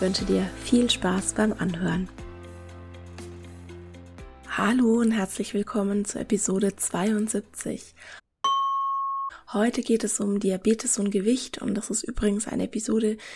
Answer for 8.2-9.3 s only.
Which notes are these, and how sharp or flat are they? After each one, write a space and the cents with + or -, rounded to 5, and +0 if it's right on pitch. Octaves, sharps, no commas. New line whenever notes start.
C#6 -25